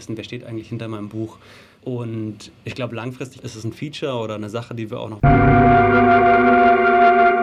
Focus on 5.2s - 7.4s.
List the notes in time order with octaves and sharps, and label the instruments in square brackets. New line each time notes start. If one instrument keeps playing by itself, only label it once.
[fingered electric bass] G#1 C#3 [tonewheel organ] A#3 F#4 G4 [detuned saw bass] B3 [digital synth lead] F5